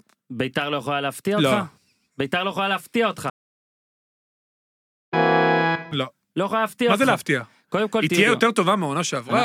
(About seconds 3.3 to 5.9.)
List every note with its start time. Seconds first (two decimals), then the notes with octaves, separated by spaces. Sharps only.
5.13 E3 A#3 C4 F#4 G#5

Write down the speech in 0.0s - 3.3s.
ביתר לא יכולה להפתיע לא. אותך? ביתר לא יכולה להפתיע אותך.